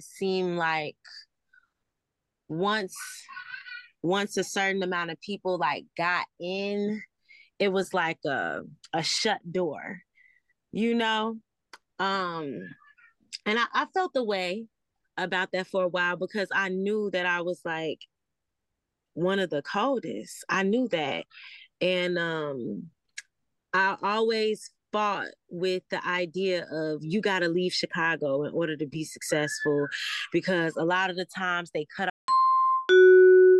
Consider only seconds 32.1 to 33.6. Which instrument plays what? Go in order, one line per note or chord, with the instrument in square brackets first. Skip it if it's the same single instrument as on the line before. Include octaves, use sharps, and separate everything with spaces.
[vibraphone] C6
F#4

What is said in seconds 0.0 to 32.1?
seem like once once a certain amount of people like got in, it was like a a shut door, you know? Um and I, I felt the way about that for a while because I knew that I was like one of the coldest. I knew that. And um I always fought with the idea of you got to leave Chicago in order to be successful because a lot of the times they cut